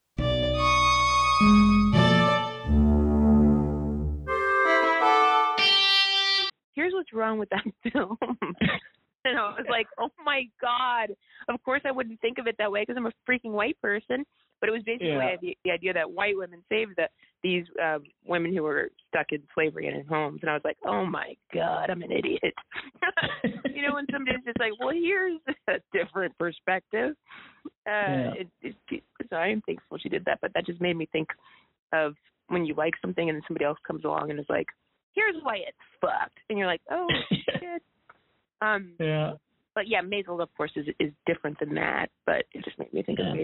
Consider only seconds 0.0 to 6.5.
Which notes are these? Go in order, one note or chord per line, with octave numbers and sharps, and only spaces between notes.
B1 D5
C#6 D#6
F1 G#3
B2 F3 A#3 A4 D5
D2
G4 A4 C5
E4
A4 F#5 D6
G4